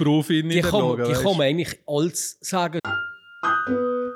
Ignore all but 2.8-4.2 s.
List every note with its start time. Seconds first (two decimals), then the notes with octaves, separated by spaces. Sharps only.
2.85 F6
3.43 D#6 F#6 G6
3.67 B3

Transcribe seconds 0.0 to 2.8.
Profi in die kann, Niederlagen, die kann man eigentlich alles sagen.